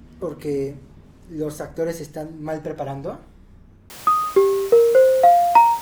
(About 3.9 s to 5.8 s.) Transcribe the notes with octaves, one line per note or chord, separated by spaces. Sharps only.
D#6
G4
A#4
C5
F5
A#5